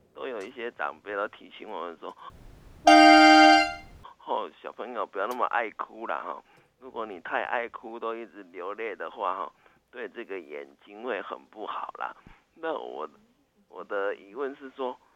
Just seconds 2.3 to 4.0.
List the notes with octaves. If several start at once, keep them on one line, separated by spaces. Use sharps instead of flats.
D#4 F5 G5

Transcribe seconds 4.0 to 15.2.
：“哦，小朋友不要那么爱哭了哈！如果你太爱哭，都一直流泪的话，哈，对这个眼睛会很不好啦。”那我我的疑问是说，